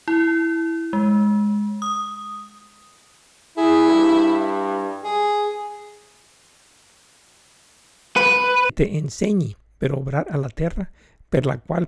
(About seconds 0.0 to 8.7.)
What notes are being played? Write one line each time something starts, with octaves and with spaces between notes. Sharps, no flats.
E4
G#3
D#6
E4 G#4
G2
G#4
B4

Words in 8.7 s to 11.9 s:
te ensenyi per obrar a la terra per la qual